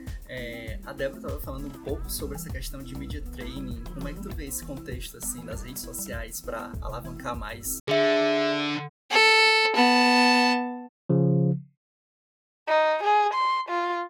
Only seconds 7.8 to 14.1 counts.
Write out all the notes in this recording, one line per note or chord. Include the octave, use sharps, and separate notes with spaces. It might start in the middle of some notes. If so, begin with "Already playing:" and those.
D3 G#4 E5
A4
B3 A5
C#3 F3
D#4
G#4
C6
F4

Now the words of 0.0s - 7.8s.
é, a Débora estava falando um pouco sobre essa questão de media training. Como é que tu vê esse contexto assim das redes sociais para alavancar mais